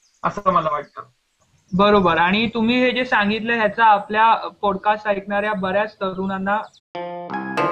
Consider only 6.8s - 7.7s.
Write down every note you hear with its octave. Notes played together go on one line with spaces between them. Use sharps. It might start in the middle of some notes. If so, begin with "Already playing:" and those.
F3
C2 G#5
G1 D3 E3 F3